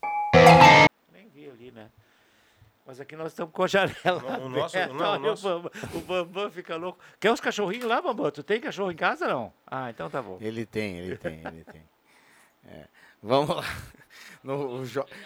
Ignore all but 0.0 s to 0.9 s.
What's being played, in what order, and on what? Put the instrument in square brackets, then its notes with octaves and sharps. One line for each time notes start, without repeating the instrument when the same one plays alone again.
[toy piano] G#5
[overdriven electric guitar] E2 [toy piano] B4 C5 F#5
[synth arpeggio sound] F5 G#5
[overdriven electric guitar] D3 D#4 [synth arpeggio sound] A5 C7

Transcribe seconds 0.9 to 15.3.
Nem vi ali, né? Mas aqui nós estamos com a janela. O, nosso, não, o, nosso... o, Bambam, o Bambam fica louco. Quer os cachorrinhos lá, Bambam? Tu tem cachorro em casa não? Ah, então tá bom. Ele tem, ele tem, ele tem. É. Vamos lá. No, o, J,